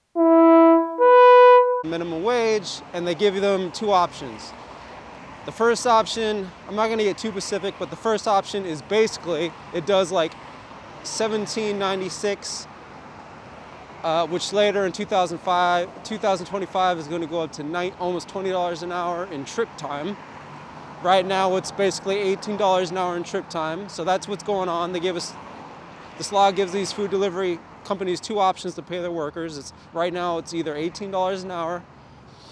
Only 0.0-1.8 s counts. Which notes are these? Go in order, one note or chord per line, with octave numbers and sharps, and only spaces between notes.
E4
B4